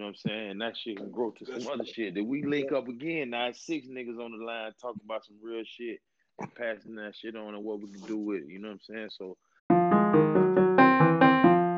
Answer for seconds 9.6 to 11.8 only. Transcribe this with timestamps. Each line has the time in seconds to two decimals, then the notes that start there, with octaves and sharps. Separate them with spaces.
9.70 F3
9.91 G#3
10.13 D#3
10.35 F#3
10.56 F#3
10.78 C4
11.00 E3
11.21 C4
11.44 F3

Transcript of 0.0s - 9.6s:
know what I'm saying? And that shit can grow to some other shit. That we link up again. Now six niggas on the line talking about some real shit passing that shit on and what we can do with it. You know what I'm saying? So